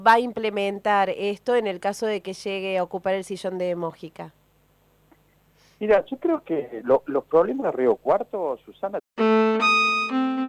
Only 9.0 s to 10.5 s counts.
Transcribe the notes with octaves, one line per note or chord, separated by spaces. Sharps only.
A3
D#6
C4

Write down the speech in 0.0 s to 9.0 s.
va a implementar esto en el caso de que llegue a ocupar el sillón de Mójica? Mira, yo creo que los problemas de Río Cuarto, Susana,